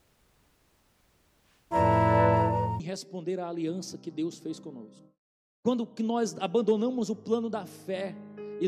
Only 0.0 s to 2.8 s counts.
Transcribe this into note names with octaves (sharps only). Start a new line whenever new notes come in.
F2 A2 E4 B4 D5 A5 A#5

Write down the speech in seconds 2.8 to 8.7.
responder à aliança que Deus fez conosco? Quando que nós abandonamos o plano da fé e